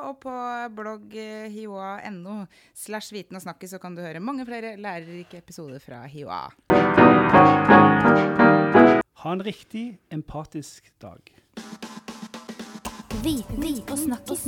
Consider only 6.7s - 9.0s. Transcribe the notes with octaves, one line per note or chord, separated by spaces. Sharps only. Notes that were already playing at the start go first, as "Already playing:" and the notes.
Already playing: E2 B2 G3 B3 D#4
E2 B2 G3 B3 D#4
G#2 D#3 G#3 C#4 F#4
G#2 D#3 G#3 C#4 F#4
D#3 G3 A#3
D#3 G3 A#3
B2 G#3 B3 E4 G#4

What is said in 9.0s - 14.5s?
Ha en riktig empatisk dag. Viten og snakkis.